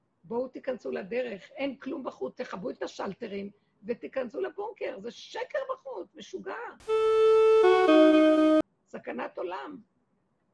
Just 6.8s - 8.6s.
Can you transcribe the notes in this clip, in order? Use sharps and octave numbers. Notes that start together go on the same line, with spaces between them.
A4
F#4
D#4
D#4
D#4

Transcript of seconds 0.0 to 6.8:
בואו תיכנסו לדרך, אין כלום בחוץ, תכבו את השלטרים ותיכנסו לבונקר, זה שקר בחוץ, משוגע,